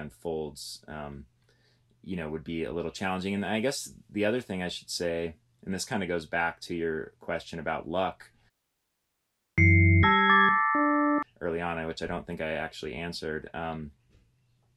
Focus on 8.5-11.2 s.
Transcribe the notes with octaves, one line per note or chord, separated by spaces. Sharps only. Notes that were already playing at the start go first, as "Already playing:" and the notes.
F#2 E3 C7 C#7
G3 A5 E6 G#6 A#6
D6 A6
D4